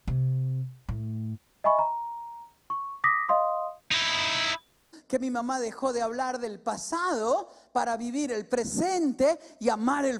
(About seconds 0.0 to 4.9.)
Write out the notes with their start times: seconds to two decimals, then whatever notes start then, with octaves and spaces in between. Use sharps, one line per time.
0.07 C3
0.89 A2
1.64 D#5 E5 G#5 B5 C#6
1.79 A#5
2.70 C#6
3.04 D6 D#6 A#6 B6
3.29 D#5 F5 C6 D#6
3.91 D#4 E4